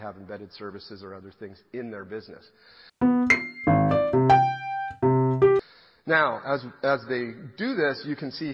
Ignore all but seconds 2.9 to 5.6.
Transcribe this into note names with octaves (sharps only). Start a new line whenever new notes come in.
B3
C7
G#1
D5
C3
G5
C3
G4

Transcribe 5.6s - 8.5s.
Now, as they do this, you can see